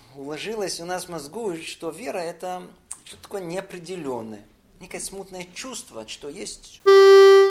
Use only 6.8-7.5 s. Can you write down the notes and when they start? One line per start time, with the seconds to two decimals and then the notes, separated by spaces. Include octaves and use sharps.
6.87 G4